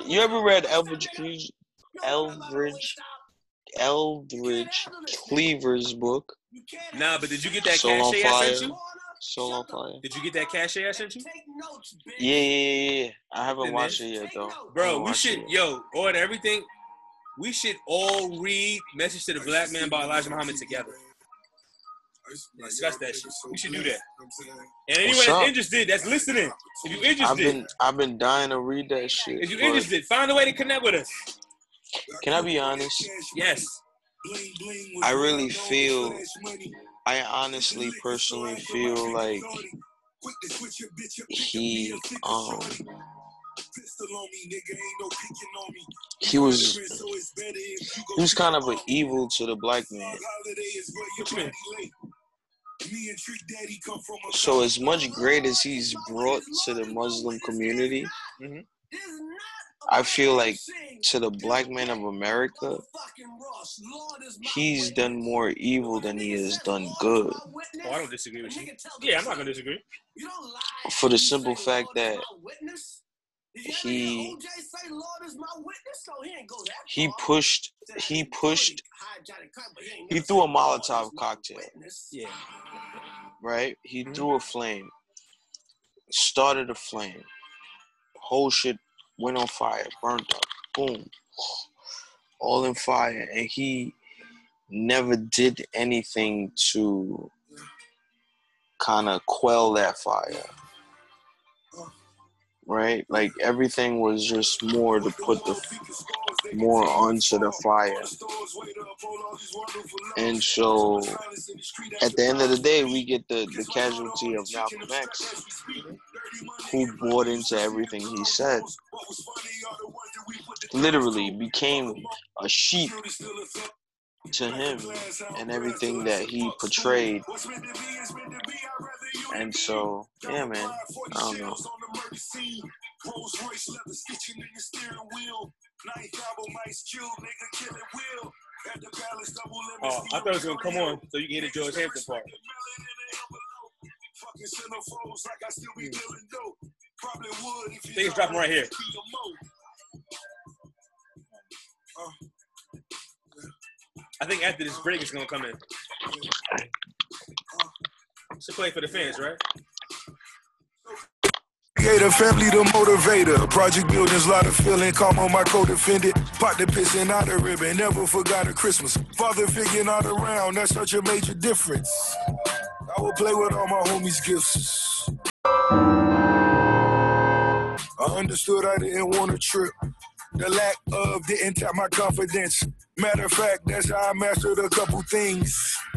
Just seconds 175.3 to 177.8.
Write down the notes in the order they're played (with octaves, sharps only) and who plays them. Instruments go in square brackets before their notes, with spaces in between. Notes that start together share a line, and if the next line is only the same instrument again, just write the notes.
[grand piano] C5 B5 D6 [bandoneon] E6
[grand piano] E2 G2 D#3
[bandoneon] A#2 C#3 C5
[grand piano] D#1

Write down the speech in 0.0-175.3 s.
the- You ever read Eldridge Cleaver, Eldridge Cleaver's book, Nah, but did you get that Soul on I sent you? Soul on Fire? Did you get that cachet I sent you? Yeah, yeah, yeah, yeah. I haven't Then watched this- it yet, though. Bro, we should, yo, order everything. We should all read Message to the Black Man by Elijah Muhammad together. Discuss that shit. We should do that. And anyone that's interested, that's listening, if you interested, I've been I've been dying to read that shit. if you interested, find a way to connect with us. Can I be honest? Yes. I really feel I honestly personally feel like he um he was he was kind of an evil to the black man. What you mean? So as much great as he's brought to the Muslim community, Mhm. I feel like to the black man of America, he's done more evil than he has done good. Oh, I don't disagree with you. Yeah, I'm not gonna disagree. For the simple fact that he he pushed he pushed he threw a Molotov cocktail, Yeah. right? He Mhm. threw a flame, started a flame, whole shit went on fire, burned up, boom, all in fire, and he never did anything to kind of quell that fire. Right? Like everything was just more to put the more onto the fire. And so at the end of the day, we get the, the casualty of Malcolm X, who bought into everything he said. Literally became a sheep to him and everything that he portrayed. And so, yeah, man, I don't know. Rolls Royce stitching steering wheel. Nigga, kill it will. Oh, I thought it was gonna come on so you can hear the George Hampton part. Fucking centerfolds like I still be dealing dope. Probably would if you think it's dropping right here. Uh, I think after this break, it's gonna come in. Should play for the fans, right? Creator, family the motivator. Project buildings, lot of feeling. Calm on my co-defendant. Partner pissing out a ribbon. Never forgot a Christmas. Father figure not around. That's such a major difference. I would play with all my homies' gifts.